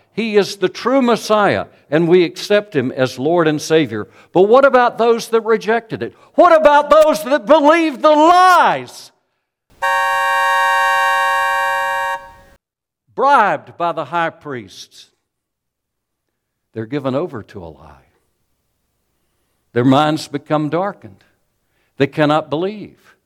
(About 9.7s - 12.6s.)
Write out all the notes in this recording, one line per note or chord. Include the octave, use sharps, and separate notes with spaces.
C#5 G5 A#5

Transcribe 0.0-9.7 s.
He is the true Messiah, and we accept him as Lord and Savior. But what about those that rejected it? What about those that believed the lies